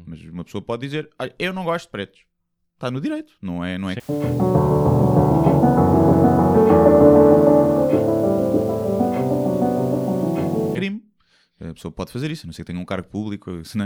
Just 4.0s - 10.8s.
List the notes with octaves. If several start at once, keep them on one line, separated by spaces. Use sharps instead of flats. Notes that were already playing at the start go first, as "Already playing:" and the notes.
D3
E1
F#3
D2
D3
E1
F#3
D2
E3
F#1
B3
F#2
E3
F#1
B3
F#2
A3
E2
D4
D3
A3
E2
D4
D3
C4
A2
E4
G3
C4
A2
E4
G3
B3
C3
D4
F#3
B3
C3
D4
F#3
E3
G1
A3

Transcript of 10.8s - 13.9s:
crime. A pessoa pode fazer isso, a não ser que tenha um cargo público, se não